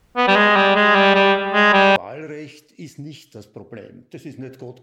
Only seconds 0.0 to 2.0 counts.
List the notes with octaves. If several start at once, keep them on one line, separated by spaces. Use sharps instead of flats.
B3
G3
G#3
G3
G#3
G3
G3
G#3
G3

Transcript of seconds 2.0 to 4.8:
Wahlrecht ist nicht das Problem. Das ist nicht Gott